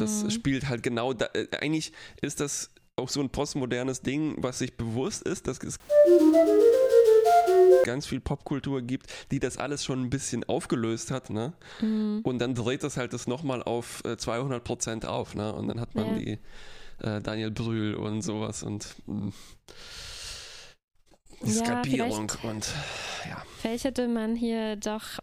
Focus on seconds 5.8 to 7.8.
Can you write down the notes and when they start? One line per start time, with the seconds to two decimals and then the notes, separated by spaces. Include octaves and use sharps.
5.90 D5
6.06 F4
6.19 D#4
6.33 E5
6.46 G#4
6.60 A#4
6.72 C5
6.89 A#4
7.05 A4
7.25 F5
7.47 F#4
7.70 C5